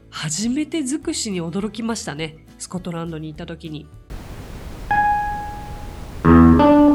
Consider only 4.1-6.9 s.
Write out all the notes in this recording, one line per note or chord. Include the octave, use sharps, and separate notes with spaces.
G#5
E2
D4